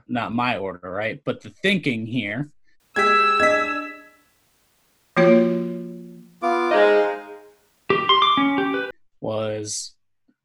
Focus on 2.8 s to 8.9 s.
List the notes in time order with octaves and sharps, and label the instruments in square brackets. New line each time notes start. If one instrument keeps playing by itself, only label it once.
[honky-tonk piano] G#3 G4 G#4 [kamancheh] E6 [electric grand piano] G#6 B6
[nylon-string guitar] D4 D5 D#5 [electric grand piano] G#6 B6
[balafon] F3 A#3 F4 F#4 C#5
[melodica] B3 F4 D6
[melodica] D#4 C5 F5 [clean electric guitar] G#4 D#5
[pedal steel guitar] G4
C6
D6
C#4
G4
B4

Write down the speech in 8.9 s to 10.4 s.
was,